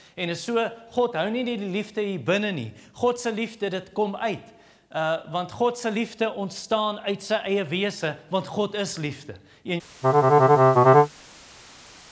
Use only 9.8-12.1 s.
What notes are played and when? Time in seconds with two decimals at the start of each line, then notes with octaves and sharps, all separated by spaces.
10.04 C3
10.13 D3
10.22 C3
10.30 D3
10.39 C3
10.48 D3
10.57 C3
10.75 B2
10.85 C3
10.94 D3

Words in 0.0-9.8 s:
En is so God hou nie die liefde hier binne nie. God se liefde dit kom uit uh want God se liefde ontstaan uit sy eie wese want God is liefde 1